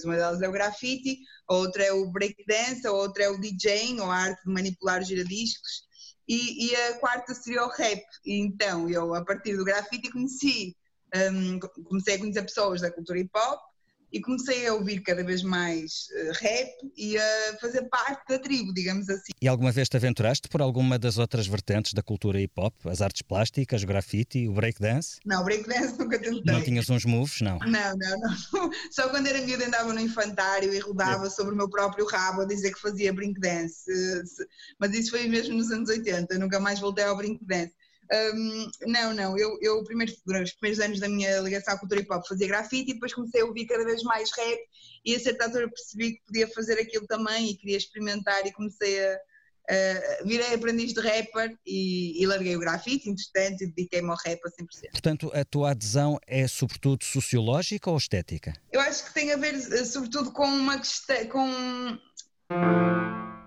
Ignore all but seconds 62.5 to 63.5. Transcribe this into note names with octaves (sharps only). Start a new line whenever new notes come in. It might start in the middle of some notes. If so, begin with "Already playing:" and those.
Already playing: F3
A2